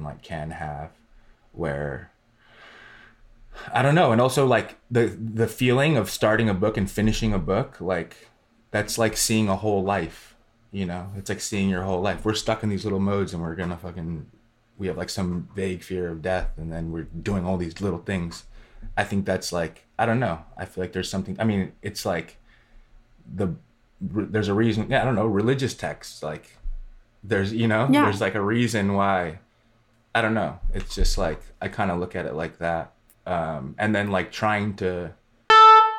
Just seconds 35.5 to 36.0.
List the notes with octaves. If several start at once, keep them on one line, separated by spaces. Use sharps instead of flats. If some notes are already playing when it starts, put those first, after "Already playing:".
Already playing: A4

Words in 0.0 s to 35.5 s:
like can have where i don't know and also like the the feeling of starting a book and finishing a book like that's like seeing a whole life you know, it's like seeing your whole life. We're stuck in these little modes and we're gonna fucking we have like some vague fear of death and then we're doing all these little things. I think that's like I don't know. I feel like there's something I mean, it's like the there's a reason yeah, I don't know, religious texts like there's you know, yeah. there's like a reason why I don't know. It's just like I kind of look at it like that. Um and then like trying to